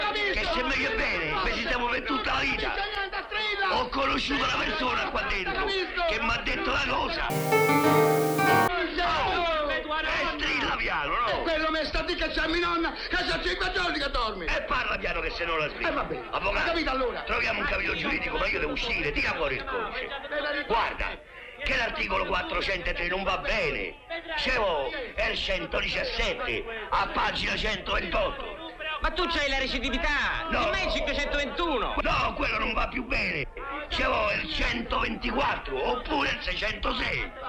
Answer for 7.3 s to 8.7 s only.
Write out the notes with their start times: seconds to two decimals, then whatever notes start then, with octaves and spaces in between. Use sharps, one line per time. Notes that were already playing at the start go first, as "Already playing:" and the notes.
Already playing: C3 D#3 G3
7.52 A4
7.69 D4
7.83 C3 D#3 G3 A#3 D#4
8.38 G4
8.46 A2 G3 A#3 F#4